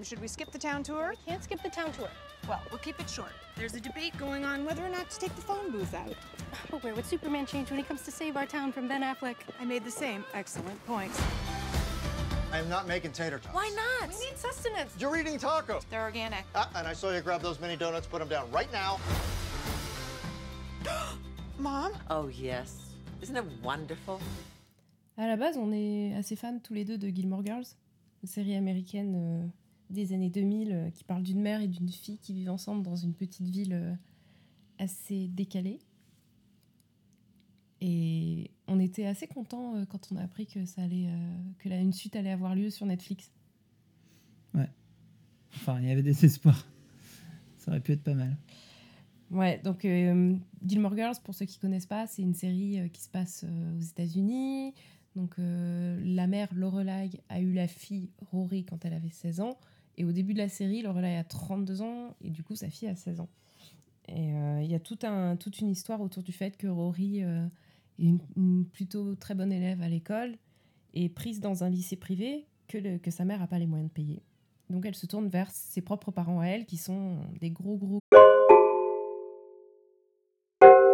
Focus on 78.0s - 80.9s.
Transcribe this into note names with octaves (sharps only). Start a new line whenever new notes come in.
G#4 C5 D#5 C6
F#4 G#4 A5
G4 A#4 C5 F#5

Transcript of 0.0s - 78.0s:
Should we skip the town tour? We Can't skip the town tour. Well, we'll keep it short. There's a debate going on whether or not to take the phone booth out. But where would Superman change when he comes to save our town from Ben Affleck? I made the same excellent point. I am not making tater tots. Why not? We need sustenance. You're eating tacos. They're organic. Ah, and I saw you grab those mini donuts, put them down right now. Mom? Oh, yes. Isn't it wonderful? À la base, on est assez fans tous les deux de Gilmore Girls, une série américaine euh, des années 2000 euh, qui parle d'une mère et d'une fille qui vivent ensemble dans une petite ville euh, assez décalée. Et on était assez contents euh, quand on a appris que ça allait, euh, que la, une suite allait avoir lieu sur Netflix. Enfin, il y avait des espoirs. Ça aurait pu être pas mal. Ouais, donc euh, Girls, pour ceux qui connaissent pas, c'est une série euh, qui se passe euh, aux États-Unis. Donc euh, la mère Lorelai a eu la fille Rory quand elle avait 16 ans. Et au début de la série, Lorelai a 32 ans et du coup sa fille a 16 ans. Et il y a tout un, toute une histoire autour du fait que Rory est une, plutôt très bonne élève à l'école et prise dans un lycée privé que sa mère n'a pas les moyens de payer. Donc elle se tourne vers ses propres parents à elle, qui sont des gros, gros,